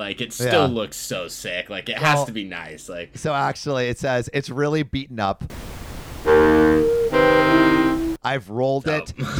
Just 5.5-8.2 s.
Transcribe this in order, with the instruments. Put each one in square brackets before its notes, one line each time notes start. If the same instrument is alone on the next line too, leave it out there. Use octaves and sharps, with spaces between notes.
[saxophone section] D#2 [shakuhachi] A#4
[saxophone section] C3 D#3 C4 [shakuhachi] B4
[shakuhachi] E4